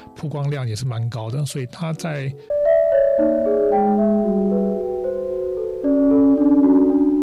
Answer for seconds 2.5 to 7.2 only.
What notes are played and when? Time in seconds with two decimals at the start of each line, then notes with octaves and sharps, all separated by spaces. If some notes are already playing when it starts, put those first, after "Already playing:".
Already playing: D5
2.65 E5
2.92 C#5
3.19 A#3 D#4
3.46 G#4
3.71 G#3 G5
3.98 E5
4.24 G3 F#4
4.51 B4
4.77 F#4
5.04 C5
5.30 F#4
5.57 A4
5.84 C#4 D5
6.11 A4
6.36 C#4 D4
6.63 F#4
6.90 D4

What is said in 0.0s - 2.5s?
曝光量也是蛮高的，所以他在